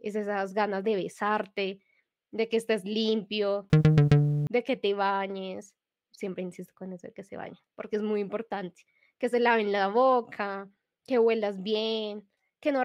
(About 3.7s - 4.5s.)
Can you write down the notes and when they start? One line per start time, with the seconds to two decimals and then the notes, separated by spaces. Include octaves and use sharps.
3.73 D#3
3.85 D#3
3.98 D3
4.11 D3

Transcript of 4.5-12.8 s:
de que te bañes. Siempre insisto con eso de que se bañe, porque es muy importante, que se laven la boca, que huelas bien, que no